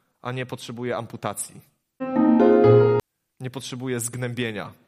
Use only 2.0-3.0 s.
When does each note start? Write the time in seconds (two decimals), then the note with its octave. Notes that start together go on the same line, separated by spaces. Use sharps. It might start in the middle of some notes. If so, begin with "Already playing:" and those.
Already playing: C4
2.16 A#3 D#4
2.40 F4 G#4 C5
2.64 A#2 G#4
2.80 A#4